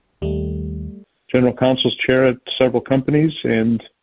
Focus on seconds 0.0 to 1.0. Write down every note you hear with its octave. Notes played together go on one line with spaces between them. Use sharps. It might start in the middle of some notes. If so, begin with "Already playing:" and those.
D#2 G3 A3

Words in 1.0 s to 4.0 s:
general counsel's chair at several companies and